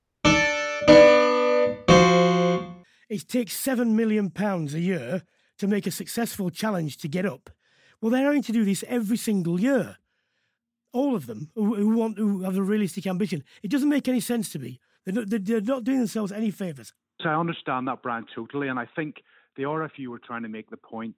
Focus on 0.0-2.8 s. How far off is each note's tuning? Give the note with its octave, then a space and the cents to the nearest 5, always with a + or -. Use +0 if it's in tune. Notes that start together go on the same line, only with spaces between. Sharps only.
D4 +0 A4 +0
B3 +0 D4 +20
F3 +0 F#4 +0 C5 -10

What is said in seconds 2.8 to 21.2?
it takes £7 million a year to make a successful challenge to get up. Well, they're having to do this every single year. All of them who, want who have a realistic ambition. It doesn't make any sense to me. They're not, they're not doing themselves any favours. So I understand that, Brian, totally. And I think the RFU were trying to make the point